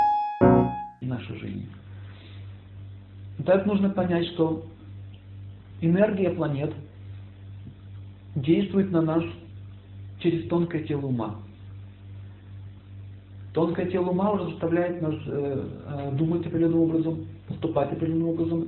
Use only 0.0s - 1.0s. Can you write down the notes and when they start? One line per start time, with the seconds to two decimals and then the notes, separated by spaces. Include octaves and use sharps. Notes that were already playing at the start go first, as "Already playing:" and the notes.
Already playing: G#5
0.41 C#2 B2 F#3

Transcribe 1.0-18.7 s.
в нашей жизни. Так нужно понять, что энергия планет действует на нас через тонкое тело ума. Тонкое тело ума уже заставляет нас э, э, думать определенным образом, поступать определенным образом и